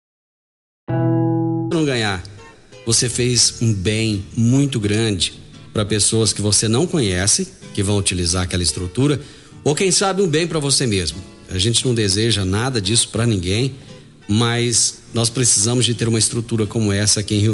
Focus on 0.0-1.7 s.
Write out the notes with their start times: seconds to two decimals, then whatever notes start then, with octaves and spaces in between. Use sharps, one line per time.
0.89 B2 E3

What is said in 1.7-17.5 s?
não ganhar, você fez um bem muito grande para pessoas que você não conhece, que vão utilizar aquela estrutura, ou quem sabe um bem para você mesmo. A gente não deseja nada disso para ninguém, mas nós precisamos de ter uma estrutura como essa aqui em Rio